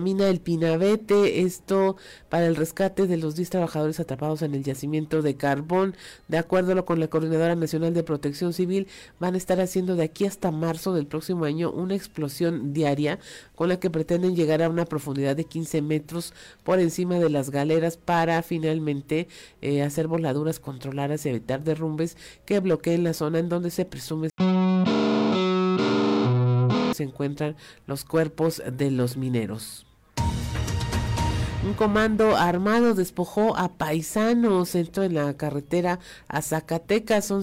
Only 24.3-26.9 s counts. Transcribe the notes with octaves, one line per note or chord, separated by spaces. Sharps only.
F#3
A3 D4 G4 A#4
F#3
A3 D4 G4 A#4
B2
G#3 B3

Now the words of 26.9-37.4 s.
se encuentran los cuerpos de los mineros. Un comando armado despojó a paisanos, esto en la carretera a Zacatecas. Son